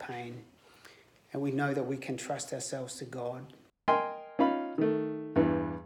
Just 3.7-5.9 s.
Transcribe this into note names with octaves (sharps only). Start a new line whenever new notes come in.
A#4 D#5 G5 G#5 C6
C#4 D#4 F4 F5 B5
D#3 A3
E2 G2 E3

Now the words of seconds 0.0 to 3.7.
pain. And we know that we can trust ourselves to God